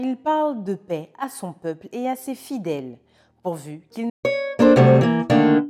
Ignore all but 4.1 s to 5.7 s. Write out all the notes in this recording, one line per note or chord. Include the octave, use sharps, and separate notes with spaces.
C#5
A#3 D4 A4 C5
C3 F#3 G3 A3 C4
E3 A#3
D3 D#3 A3 A#3 D4